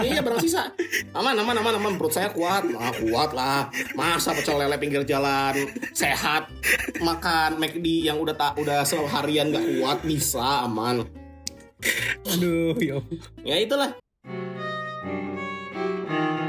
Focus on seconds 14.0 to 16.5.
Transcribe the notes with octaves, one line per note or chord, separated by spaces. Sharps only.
C3 F#3 A3
D#5
F#2 G3 D4
C#5
F#3 E4 G4
D#3 E3 F4